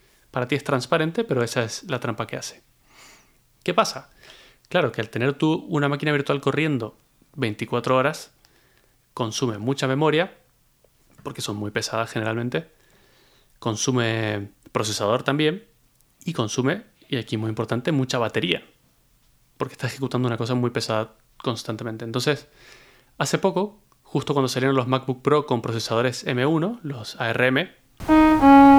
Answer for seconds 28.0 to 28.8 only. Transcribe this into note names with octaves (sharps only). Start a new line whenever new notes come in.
D#4
C#4